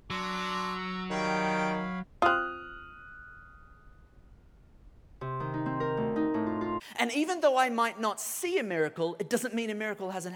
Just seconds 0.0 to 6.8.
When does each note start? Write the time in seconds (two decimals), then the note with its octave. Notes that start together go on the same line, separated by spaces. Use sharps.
0.10 F#3 D4 A#5 C6 D6 E6
1.11 D#3 G3 C#5 F5 G5 B5
2.22 C4 F4 D#6 F6 F#6
5.21 C3
5.40 D#3
5.54 D#4
5.66 C4
5.80 A#4
5.97 D2
6.16 D#4
6.34 A2
6.46 F4
6.61 F4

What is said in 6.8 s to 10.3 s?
And even though I might not see a miracle, it doesn't mean a miracle hasn't